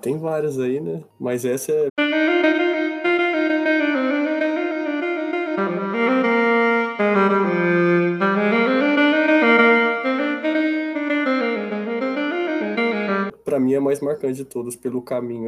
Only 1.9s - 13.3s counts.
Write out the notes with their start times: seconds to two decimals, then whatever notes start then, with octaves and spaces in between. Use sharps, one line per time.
1.98 D4
2.12 D#4
2.28 F4
2.43 D#4
2.54 D#4
2.59 F4
2.74 D#4
3.04 F4
3.19 F4
3.34 D#4
3.49 D#4
3.65 D#4
3.81 D4
3.95 C4
4.11 D4
4.26 D#4
4.41 D#4
4.57 F4
4.71 D#4
4.86 D4
5.01 F4
5.17 D#4
5.33 F4
5.47 D#4
5.57 G3
5.68 F3
5.78 G3
5.93 A#3
6.08 C4
6.24 A#3
6.99 G#3
7.15 G3
7.30 G3
7.45 F3
8.21 G3
8.36 G#3
8.52 A#3
8.67 C4
8.82 D4
8.97 D4
9.13 D#4
9.28 D#4
9.43 A#3
9.58 A#3
10.04 C4
10.19 D4
10.44 D#4
10.55 D#4
10.95 D4
11.10 D4
11.26 C4
11.41 A#3
11.56 G#3
11.71 G#3
11.87 A#3
12.01 C4
12.16 D4
12.31 F4
12.48 D#4
12.62 G#3
12.77 A#3
12.92 G#3
13.08 G3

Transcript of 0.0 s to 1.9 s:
tem várias aí, né? Mas essa, é,